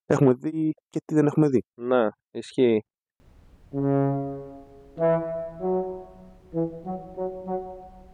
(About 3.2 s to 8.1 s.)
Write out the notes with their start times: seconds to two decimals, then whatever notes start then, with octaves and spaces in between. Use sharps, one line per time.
3.74 C#3
4.99 E3
5.61 F#3
6.54 E3
6.85 F#3
7.16 F#3
7.47 F#3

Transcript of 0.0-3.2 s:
Έχουμε δει και τι δεν έχουμε δει. Ναι, ισχύει.